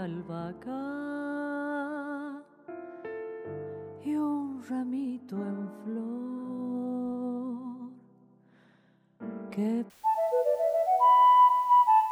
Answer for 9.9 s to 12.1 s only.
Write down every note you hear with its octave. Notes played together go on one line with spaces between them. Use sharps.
A5
E5
B4
D5
E5
E5
F#5
B5
B5
A5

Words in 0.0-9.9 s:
albahaca y un ramito en flor. Qué